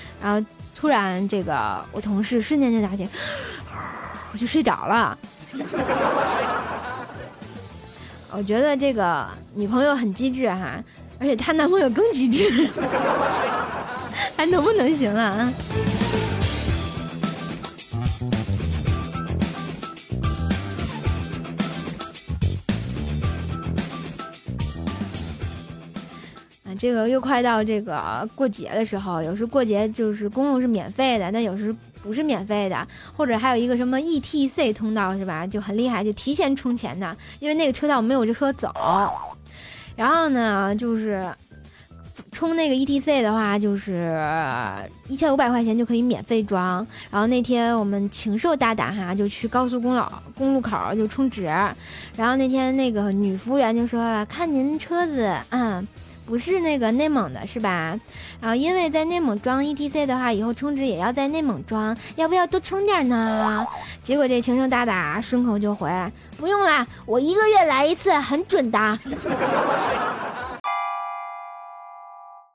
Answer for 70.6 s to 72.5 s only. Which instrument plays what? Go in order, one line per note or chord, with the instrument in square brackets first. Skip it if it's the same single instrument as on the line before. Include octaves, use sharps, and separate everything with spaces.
[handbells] F5 G5 G#5 B5 D6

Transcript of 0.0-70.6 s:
然后突然，这个我同事瞬间就打起，我就睡着了。我觉得这个女朋友很机智哈，而且她男朋友更机智，还能不能行了啊？啊，这个又快到这个过节的时候，有时过节就是公路是免费的，但有时 不是免费的，或者还有一个什么 ETC 通道是吧？就很厉害，就提前充钱的，因为那个车道没有这车走。然后呢，就是 充那个 ETC 的话，就是 一千五百块钱就可以免费装。然后那天我们禽兽大胆哈，就去高速公路公路口就充值。然后那天那个女服务员就说：“看您车子，嗯。”不是那个内蒙的是吧？然后因为在内蒙装 ETC 的话，以后充值也要在内蒙装，要不要多充点呢？结果这情圣大大顺口就回来，不用啦，我一个月来一次，很准的。